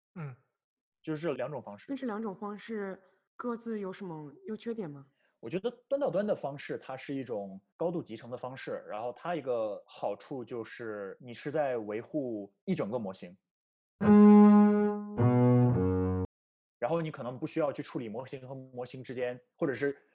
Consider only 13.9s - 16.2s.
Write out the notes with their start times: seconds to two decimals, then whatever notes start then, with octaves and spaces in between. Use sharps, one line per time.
14.03 G#3
15.17 B2
15.72 F#2